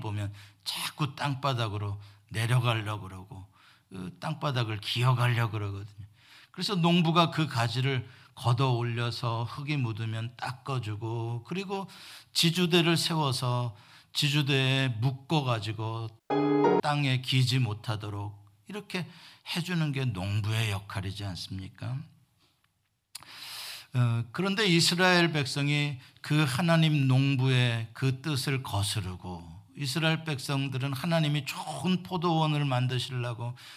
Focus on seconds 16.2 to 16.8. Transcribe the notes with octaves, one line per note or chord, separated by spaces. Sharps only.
D3 G#4 G#5
F#3 A#4 A#5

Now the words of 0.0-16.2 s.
보면 자꾸 땅바닥으로 내려가려고 그러고 그 땅바닥을 기어가려고 그러거든요. 그래서 농부가 그 가지를 걷어 올려서 흙이 묻으면 닦아주고 그리고 지주대를 세워서 지주대에 묶어가지고